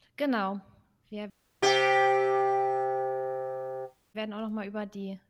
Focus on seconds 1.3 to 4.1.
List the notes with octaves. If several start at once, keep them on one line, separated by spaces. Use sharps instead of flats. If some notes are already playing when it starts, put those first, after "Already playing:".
C3 G4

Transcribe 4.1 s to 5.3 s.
werden auch noch mal über die